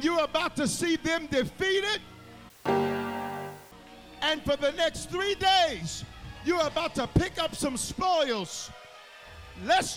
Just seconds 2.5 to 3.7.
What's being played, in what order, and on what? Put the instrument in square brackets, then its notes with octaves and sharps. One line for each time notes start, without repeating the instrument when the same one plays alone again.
[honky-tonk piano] G1 G3 A#3 G4